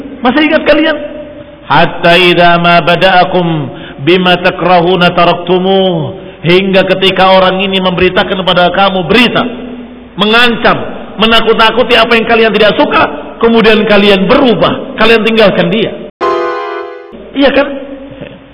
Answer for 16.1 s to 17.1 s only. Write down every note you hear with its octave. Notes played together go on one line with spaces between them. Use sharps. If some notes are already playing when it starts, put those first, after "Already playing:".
F4 G4 G#4 B4 E5 C6